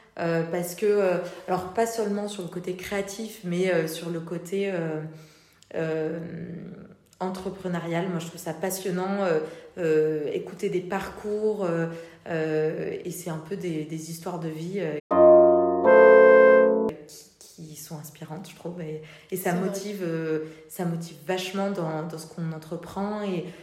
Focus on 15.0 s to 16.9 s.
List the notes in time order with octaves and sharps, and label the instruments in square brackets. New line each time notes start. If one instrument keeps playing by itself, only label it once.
[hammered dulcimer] F#2 F4 D#5
[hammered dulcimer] A3 B4 [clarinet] C5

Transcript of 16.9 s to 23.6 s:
qui, qui, sont inspirantes, je trouve, et, et ça, motive, ça motive vachement dans, dans ce qu'on entreprend, et,